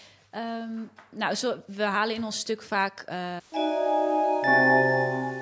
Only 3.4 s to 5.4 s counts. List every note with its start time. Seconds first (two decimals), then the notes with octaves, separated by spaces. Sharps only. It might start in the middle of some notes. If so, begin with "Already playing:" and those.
3.54 D#4 F#4 D5 E5 G#5
4.44 C3 C4 A6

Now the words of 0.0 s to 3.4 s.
Um, nou, zo, we halen in ons stuk vaak uh,